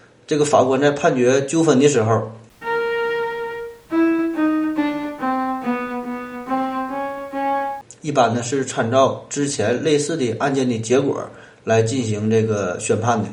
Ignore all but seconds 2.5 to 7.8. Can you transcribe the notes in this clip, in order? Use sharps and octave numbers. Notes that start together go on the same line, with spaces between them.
A#4
E4
D#4
D4
C4
B3
B3
C4
C#4
C#4